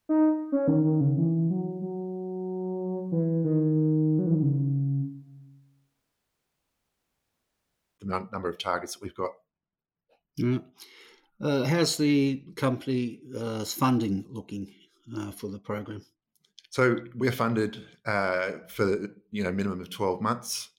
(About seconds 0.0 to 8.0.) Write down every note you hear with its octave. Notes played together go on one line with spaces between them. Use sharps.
D#4
C#4
D#3
D#3
C#3
E3
F#3
F#3
E3
D#3
F#3
E3
D#3
C#3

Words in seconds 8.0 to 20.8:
the number of targets that we've got. Mm. Uh, how's the company's uh, funding looking uh, for the program? So we're funded uh, for you know minimum of twelve months.